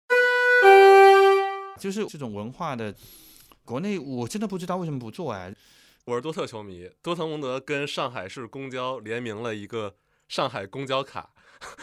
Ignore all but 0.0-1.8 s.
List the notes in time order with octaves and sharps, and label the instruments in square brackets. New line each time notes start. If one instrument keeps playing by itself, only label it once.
[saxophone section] B4
G4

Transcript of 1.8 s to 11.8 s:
就是这种文化的，国内我真的不知道为什么不做哎。我是多特球迷，多特蒙德跟上海市公交联名了一个上海公交卡。